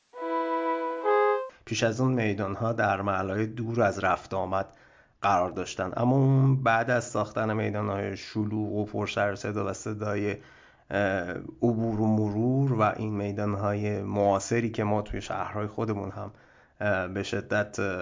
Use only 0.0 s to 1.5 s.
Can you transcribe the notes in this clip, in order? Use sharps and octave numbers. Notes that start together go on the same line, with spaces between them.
E4 B4
G#4 C5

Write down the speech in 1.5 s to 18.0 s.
پیش از اون میدان ها در محلهای دور از رفت آمد قرار داشتن. اما اون بعد از ساختن میدان های شلوغ و پرسر صدا و صدای عبور و مرور و این میدان های معاصری که ما توی شهرهای خودمون هم به شدت